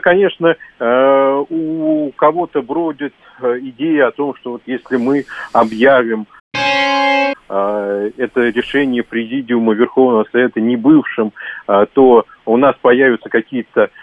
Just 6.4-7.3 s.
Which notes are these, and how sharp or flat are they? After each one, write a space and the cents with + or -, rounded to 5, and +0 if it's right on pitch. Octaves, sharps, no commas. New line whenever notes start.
C#4 +0 C5 +10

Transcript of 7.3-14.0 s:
это решение Президиума Верховного Совета не бывшим, то у нас появятся какие-то